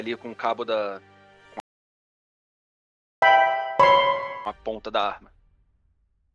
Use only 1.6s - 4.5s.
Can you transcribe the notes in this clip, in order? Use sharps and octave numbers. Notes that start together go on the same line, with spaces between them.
E5 G5 B5
C#5 B5 C6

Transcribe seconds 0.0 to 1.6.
ali com o cabo da. com